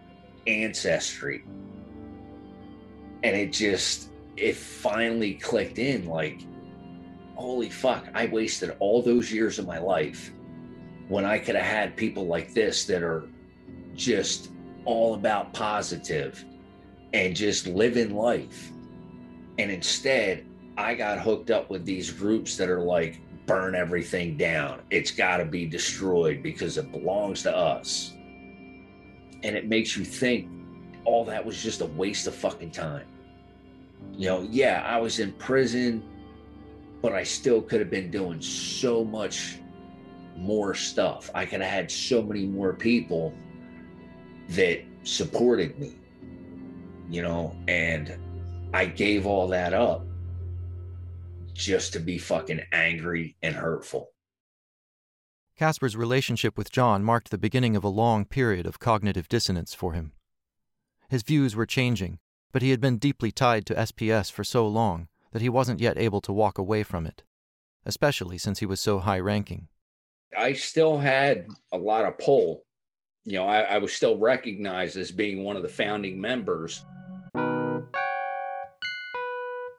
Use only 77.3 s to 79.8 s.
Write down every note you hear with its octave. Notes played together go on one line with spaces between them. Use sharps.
B2 D#3 A#4 B4
C#5 F#5 G5
F#6 C7
B4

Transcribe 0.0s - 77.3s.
ancestry. And it just, it finally clicked in like, holy fuck, I wasted all those years of my life when I could have had people like this that are just all about positive and just living life. And instead, I got hooked up with these groups that are like, burn everything down. It's got to be destroyed because it belongs to us. And it makes you think all that was just a waste of fucking time. You know, yeah, I was in prison, but I still could have been doing so much more stuff. I could have had so many more people that supported me, you know, and I gave all that up just to be fucking angry and hurtful. Casper's relationship with John marked the beginning of a long period of cognitive dissonance for him. His views were changing, but he had been deeply tied to SPS for so long that he wasn't yet able to walk away from it, especially since he was so high ranking. I still had a lot of pull. You know, I, I was still recognized as being one of the founding members